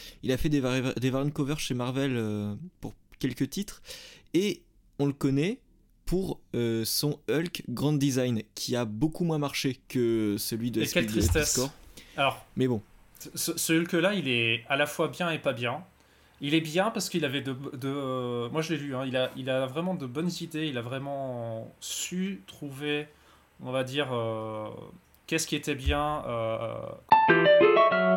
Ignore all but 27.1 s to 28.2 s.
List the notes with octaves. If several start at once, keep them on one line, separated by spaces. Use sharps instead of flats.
A5
E3 F4 G4 G6
D5
F4 G#4 A4
D#5 E5 C#6
F#3 E5 F6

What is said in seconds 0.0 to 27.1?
Il a fait des, des variant covers chez Marvel euh, pour quelques titres. Et on le connaît pour euh, son Hulk Grand Design, qui a beaucoup moins marché que celui de, et quelle tristesse. Alors, mais bon. Ce, ce Hulk-là, il est à la fois bien et pas bien. Il est bien parce qu'il avait de, de moi je l'ai lu, hein, il, a, il a vraiment de bonnes idées, il a vraiment su trouver, on va dire, euh, qu'est-ce qui était bien, euh,